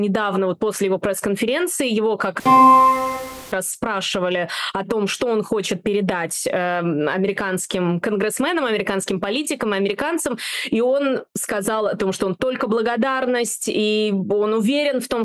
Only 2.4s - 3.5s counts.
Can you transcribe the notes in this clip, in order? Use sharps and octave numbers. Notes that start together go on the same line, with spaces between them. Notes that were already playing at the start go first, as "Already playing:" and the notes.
C4